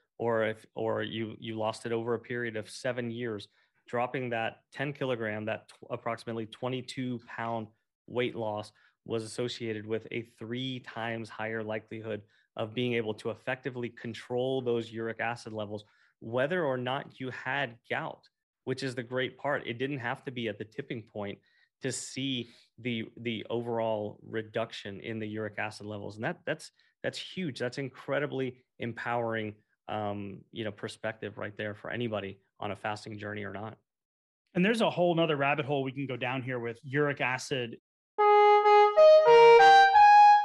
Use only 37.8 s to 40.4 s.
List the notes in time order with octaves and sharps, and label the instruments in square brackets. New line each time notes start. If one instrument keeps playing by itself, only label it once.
[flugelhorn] G#4
G#4
D#5
A#4
G5
G#5